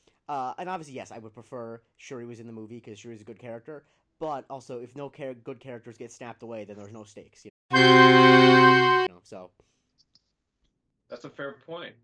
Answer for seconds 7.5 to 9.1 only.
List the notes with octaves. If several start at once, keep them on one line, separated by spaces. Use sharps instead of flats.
C3 F#4 C6 G6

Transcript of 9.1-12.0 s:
know? So That's a fair point.